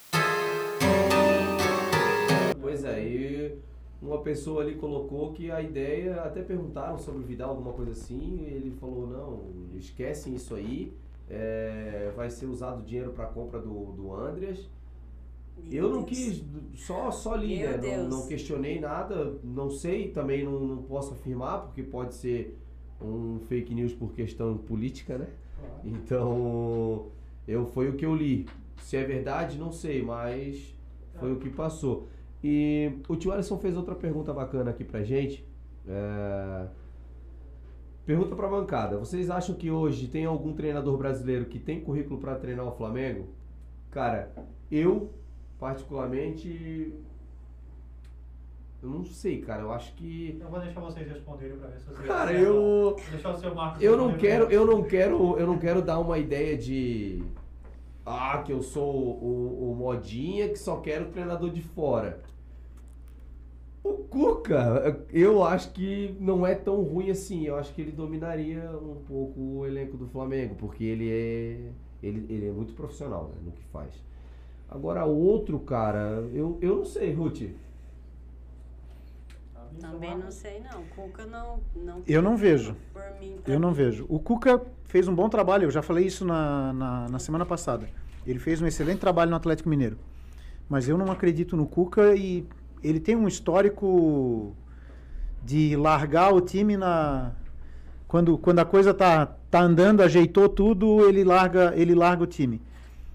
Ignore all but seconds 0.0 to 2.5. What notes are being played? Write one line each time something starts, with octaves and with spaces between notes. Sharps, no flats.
F4 G#4 A4 C5 D#5 E5
F2 F#3 G3
D4 D#4 D#5 G5 A5
F#4 G4 A4 C5 C#5
G#4 A#4 B4 A5
C3 F#3 G#3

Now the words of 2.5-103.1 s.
Né? Pois é, e uma pessoa ali colocou que a ideia, até perguntaram sobre o Vidal, alguma coisa assim, e ele falou, não, esquecem isso aí, é, vai ser usado dinheiro para compra do, do Andreas. Meu Eu não Deus. quis, só, só li, Meu né? Não, Deus. não questionei nada, não sei, também não, não posso afirmar, porque pode ser um fake news por questão política, né? Então, eu foi o que eu li. Se é verdade, não sei, mas foi o que passou. E o tio Alisson fez outra pergunta bacana aqui pra gente. É, Pergunta pra bancada. Vocês acham que hoje tem algum treinador brasileiro que tem currículo pra treinar o Flamengo? Cara, eu particularmente eu não sei, cara. Eu acho que Eu vou deixar vocês responderem para ver se vocês. Cara, eu- deixar o seu Marcos. Eu não quero, eu não quero, eu não quero dar uma ideia de ah, que eu sou o, o modinha que só quero treinador de fora. O Cuca, eu acho que não é tão ruim assim. Eu acho que ele dominaria um pouco o elenco do Flamengo, porque ele é ele, ele é muito profissional né, no que faz. Agora, o outro cara, eu, eu não sei, Ruth. Também não sei, não. Cuca não. não Eu não vejo. Mim, Eu não vejo. O Cuca fez um bom trabalho, eu já falei isso na, na, na semana passada. Ele fez um excelente trabalho no Atlético Mineiro. Mas eu não acredito no Cuca e ele tem um histórico de largar o time na. Quando, quando a coisa tá, tá andando, ajeitou tudo, ele larga, ele larga o time.